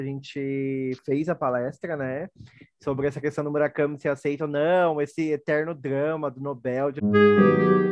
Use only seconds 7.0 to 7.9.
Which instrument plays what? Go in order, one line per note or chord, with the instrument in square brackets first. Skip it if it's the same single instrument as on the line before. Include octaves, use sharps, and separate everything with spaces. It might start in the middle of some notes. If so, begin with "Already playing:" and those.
Already playing: [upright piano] G#2
[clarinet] G#4
[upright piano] D#3 F#3 B3 [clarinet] G4
[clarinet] G4